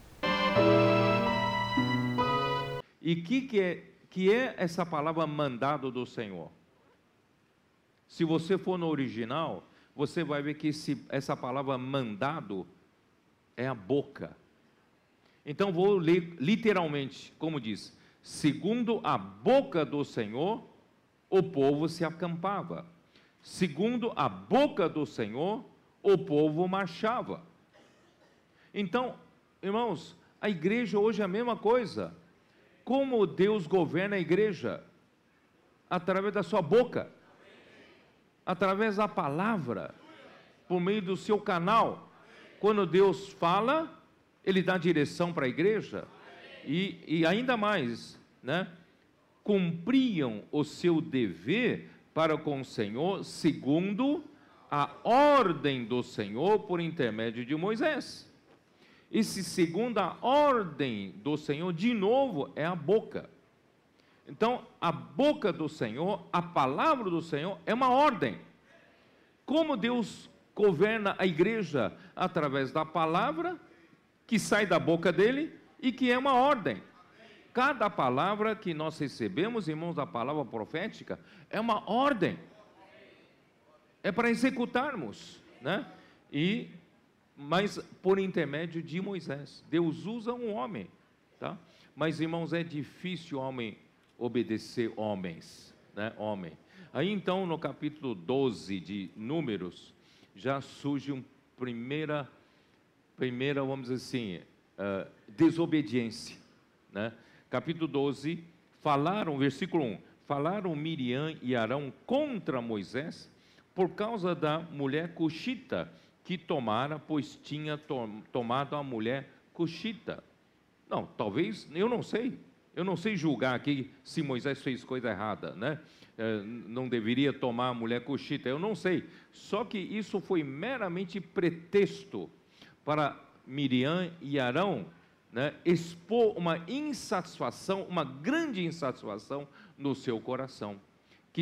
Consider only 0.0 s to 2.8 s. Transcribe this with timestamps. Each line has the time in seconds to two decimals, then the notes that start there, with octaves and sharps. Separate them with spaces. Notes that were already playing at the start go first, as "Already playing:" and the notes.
0.23 G3 D4 C5
0.55 A#2 E4 G#4 D5 E5
1.26 A#5 B5
1.77 B2
2.18 C#3 B4 B5 D#6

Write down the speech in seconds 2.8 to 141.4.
E que que é que é essa palavra mandado do Senhor? Se você for no original, você vai ver que esse, essa palavra mandado é a boca. Então vou ler literalmente, como diz: segundo a boca do Senhor, o povo se acampava. Segundo a boca do Senhor, o povo marchava. Então, irmãos, a igreja hoje é a mesma coisa. Como Deus governa a igreja? Através da sua boca, através da palavra, por meio do seu canal. Quando Deus fala, Ele dá direção para a igreja. E, e ainda mais, né? Cumpriam o seu dever para com o Senhor, segundo a ordem do Senhor por intermédio de Moisés. Esse segundo a ordem do Senhor, de novo, é a boca. Então, a boca do Senhor, a palavra do Senhor é uma ordem. Como Deus governa a igreja através da palavra que sai da boca dele e que é uma ordem. Cada palavra que nós recebemos, irmãos, da palavra profética, é uma ordem. É para executarmos, né? E mas por intermédio de Moisés. Deus usa um homem, tá? Mas irmãos, é difícil homem obedecer homens, né? Homem. Aí então, no capítulo 12 de Números, já surge uma primeira primeira, vamos dizer assim, uh, desobediência, né? Capítulo 12, falaram, versículo 1, falaram Miriam e Arão contra Moisés por causa da mulher cuxita que tomara, pois tinha to tomado a mulher cuxita. Não, talvez, eu não sei. Eu não sei julgar aqui se Moisés fez coisa errada, né? É, não deveria tomar a mulher cuxita, eu não sei. Só que isso foi meramente pretexto para Miriam e Arão né, expor uma insatisfação, uma grande insatisfação no seu coração, que